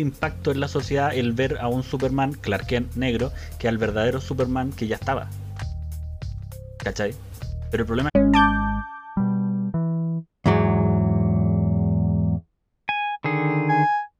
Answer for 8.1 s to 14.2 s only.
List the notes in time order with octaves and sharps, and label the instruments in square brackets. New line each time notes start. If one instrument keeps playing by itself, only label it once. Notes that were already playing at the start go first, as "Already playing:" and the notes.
[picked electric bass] G#1 G#3 [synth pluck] C#4
[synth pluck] A5 D6 G6
[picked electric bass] B2 G3
E3
[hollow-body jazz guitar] E2 G#2 F#3
[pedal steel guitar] G#5
D3 D#3 G#4
[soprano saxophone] G#5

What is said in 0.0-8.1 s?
impacto en la sociedad el ver a un Superman, Clark Kent negro, que al verdadero Superman que ya estaba. ¿Cachai? Pero el problema